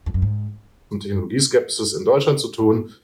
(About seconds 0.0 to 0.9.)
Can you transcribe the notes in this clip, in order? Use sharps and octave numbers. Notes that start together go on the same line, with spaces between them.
F2
F#2
G#2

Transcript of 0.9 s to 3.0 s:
mit Technologieskepsis in Deutschland zu tun.